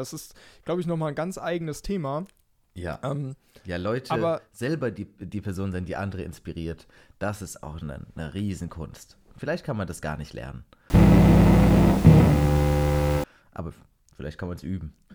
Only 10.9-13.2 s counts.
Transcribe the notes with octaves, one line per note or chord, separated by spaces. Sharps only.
A#1 G2 E3
E2 A#2 D#3 F#3
D2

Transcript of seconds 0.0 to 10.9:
Das ist, glaube ich, nochmal ein ganz eigenes Thema. Ja. Ähm, ja, Leute aber, selber die, die Person sein, die andere inspiriert, das ist auch eine, eine Riesenkunst. Vielleicht kann man das gar nicht lernen,